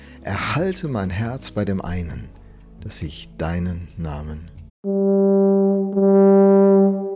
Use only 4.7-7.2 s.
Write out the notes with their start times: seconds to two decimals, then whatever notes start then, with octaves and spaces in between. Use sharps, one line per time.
4.86 G3
5.94 G3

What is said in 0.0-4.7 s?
erhalte mein Herz bei dem einen, dass ich deinen Namen